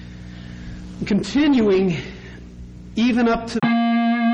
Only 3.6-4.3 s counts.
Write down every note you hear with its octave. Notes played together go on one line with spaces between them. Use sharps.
A#3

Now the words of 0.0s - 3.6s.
continuing even up to